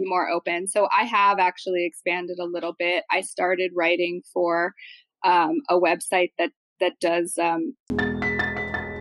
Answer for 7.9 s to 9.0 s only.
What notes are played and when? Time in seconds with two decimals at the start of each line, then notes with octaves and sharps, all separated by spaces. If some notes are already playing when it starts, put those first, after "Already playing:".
Already playing: E2 B2 G#3
7.99 A6
8.22 B6
8.39 A6
8.57 B6
8.74 A6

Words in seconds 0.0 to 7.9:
more open. So I have actually expanded a little bit. I started writing for um, a website that that does um,